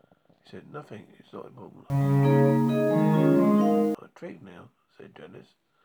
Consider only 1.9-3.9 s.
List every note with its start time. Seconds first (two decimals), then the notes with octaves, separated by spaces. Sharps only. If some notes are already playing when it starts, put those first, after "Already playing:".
Already playing: C#3
2.01 G3
2.23 A#3 D#4 G#4 C#5
2.46 A#3
2.68 D#4 G#4 D#5
2.91 D#3 G#3
3.14 C#4 F4 G#4 C#5
3.36 G#3 C4
3.58 D#4 A#4 F5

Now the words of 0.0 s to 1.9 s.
He said, nothing. It's not important.